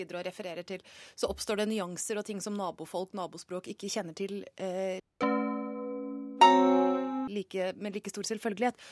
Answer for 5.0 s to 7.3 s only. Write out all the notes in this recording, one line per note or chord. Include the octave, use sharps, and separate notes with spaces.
A3 C#4 B4
F#3 C4 G#5 A#5 E6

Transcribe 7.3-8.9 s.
like, med like stor selvfølgelighet.